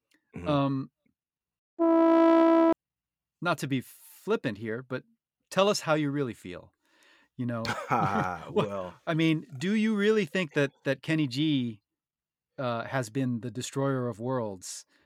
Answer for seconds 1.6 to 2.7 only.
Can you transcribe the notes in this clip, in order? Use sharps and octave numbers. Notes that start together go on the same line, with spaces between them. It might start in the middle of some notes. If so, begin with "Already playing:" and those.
E4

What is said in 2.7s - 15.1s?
not to be flippant here, but tell us how you really feel. You know, Well, well, I mean, do you really think that that Kenny G uh, has been the destroyer of worlds